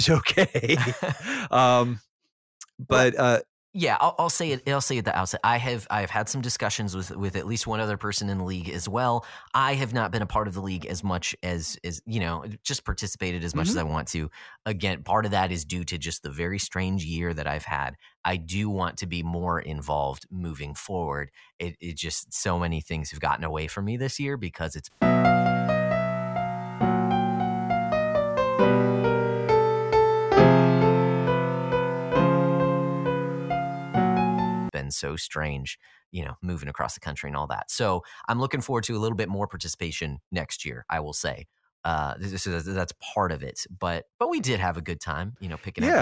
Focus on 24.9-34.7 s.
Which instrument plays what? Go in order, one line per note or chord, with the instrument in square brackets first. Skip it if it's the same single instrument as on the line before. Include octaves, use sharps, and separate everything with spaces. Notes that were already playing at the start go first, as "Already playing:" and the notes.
[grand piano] B2 F#3 E5
F5
F5
D#5
E5
F5
A#2 F#3 F#5
G5
F#5
F5
D#5
D5
C5
B2 G3 B4
A#4
A4
A4
G4
C3 F3 G#4
A4
B4
B4
B4
C#3 F3 C5
C5
B4
F5
A#2 F#3 F#5
G#5
A5